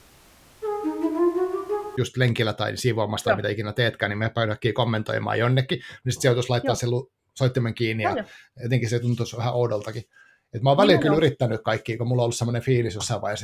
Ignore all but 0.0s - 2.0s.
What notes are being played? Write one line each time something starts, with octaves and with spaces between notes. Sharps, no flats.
A4
G#4
D#4
E4
E4
F4
F#4
G4
G#4